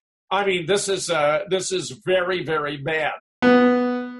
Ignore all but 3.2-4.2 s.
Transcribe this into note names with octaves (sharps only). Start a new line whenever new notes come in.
B3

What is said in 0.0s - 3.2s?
I mean, this is uh, this is very very bad.